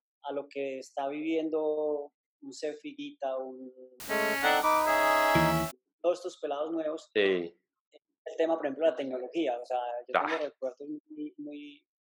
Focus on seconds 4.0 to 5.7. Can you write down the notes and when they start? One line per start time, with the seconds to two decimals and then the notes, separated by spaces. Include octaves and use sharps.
4.09 G#3 A3 C#4
4.43 C4 D4 D#4 A4 F#5
4.63 D#4 B4 D6
4.87 C#4 G#4 E5
5.35 D#2 E3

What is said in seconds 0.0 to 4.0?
a, lo que está viviendo un Cefiguita, un,